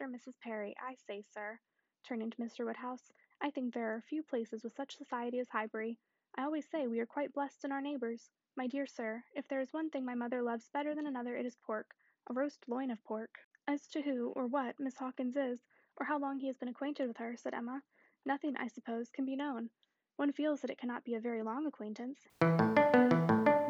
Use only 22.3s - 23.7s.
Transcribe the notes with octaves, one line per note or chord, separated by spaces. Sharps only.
E3
A2
D4
B3
E3
A2
D4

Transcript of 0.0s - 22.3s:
and Mrs. Perry, I say, sir, turning to Mr. Woodhouse. I think there are few places with such society as Highbury. I always say we are quite blessed in our neighbours. My dear sir, if there is one thing my mother loves better than another it is pork, a roast loin of pork." "As to who, or what, Miss Hawkins is, or how long he has been acquainted with her," said Emma, "nothing, I suppose, can be known. One feels that it cannot be a very long acquaintance.